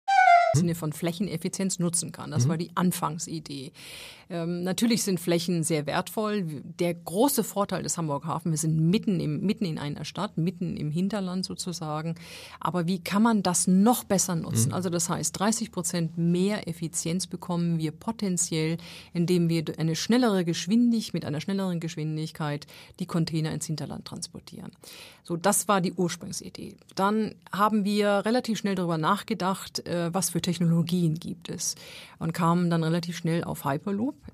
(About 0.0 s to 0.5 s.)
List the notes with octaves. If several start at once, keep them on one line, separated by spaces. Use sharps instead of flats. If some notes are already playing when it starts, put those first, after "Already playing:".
G5
F#5
F5
E5